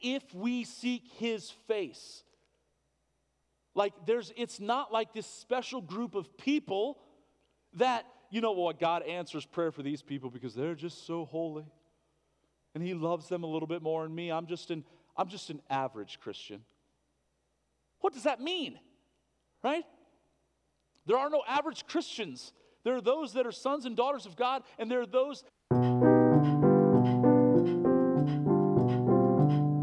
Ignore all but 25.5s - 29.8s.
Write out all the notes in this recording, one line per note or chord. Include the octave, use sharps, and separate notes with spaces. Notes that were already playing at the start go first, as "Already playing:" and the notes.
B2
B3 D#4 G4
D3
G3 B3 F4
B2
B3 D4
F3
C4 G4
D3
G3 D4 F4
B2
G3 C4 F4
D3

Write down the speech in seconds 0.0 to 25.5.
if we seek His face, like there's it's not like this special group of people that, you know, well, God answers prayer for these people because they're just so holy. And he loves them a little bit more than me. I'm just an I'm just an average Christian. What does that mean? Right? There are no average Christians. There are those that are sons and daughters of God, and there are those